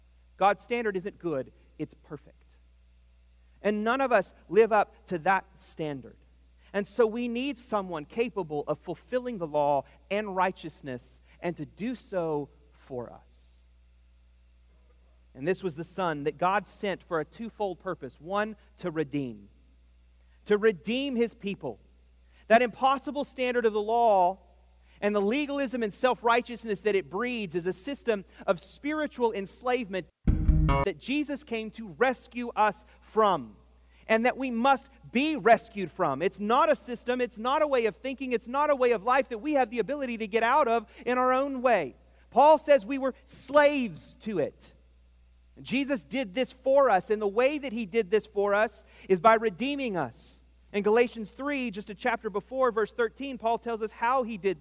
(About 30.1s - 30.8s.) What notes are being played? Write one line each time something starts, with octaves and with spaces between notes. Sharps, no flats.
D#3
D#3
C#3